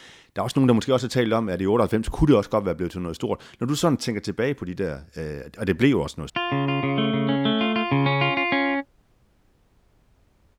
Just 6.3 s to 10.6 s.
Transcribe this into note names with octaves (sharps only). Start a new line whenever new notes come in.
F4
C#3
F4
C#3
A3
C#3
C#4
A3
F4
F4
C#3
C#4
F4
F4
C#4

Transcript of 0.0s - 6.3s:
Der er også nogen, der måske også har talt om, at i 98 kunne det også godt være blevet til noget stort. Når du sådan tænker tilbage på de der, øh, og det blev jo også noget